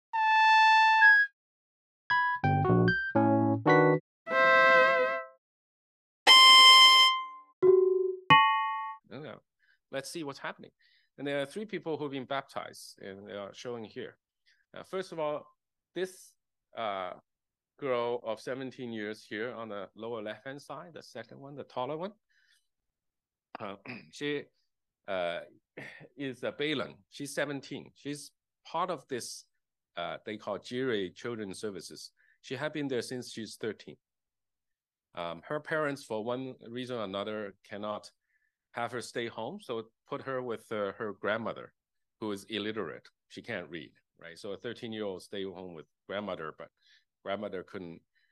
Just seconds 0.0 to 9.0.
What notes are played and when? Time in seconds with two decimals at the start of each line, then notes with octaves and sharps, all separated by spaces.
0.15 A5
1.01 G#6
2.10 B5 G#6
2.44 G1 G5
2.65 A#1 F#4
2.88 G6
3.15 A2 C#4
3.66 D#3 D4 F#4 B4 B6
4.30 C5 E5
6.27 C6
7.63 F#4 G4
8.30 A5 C#6 A#6 C7 D#7 F#7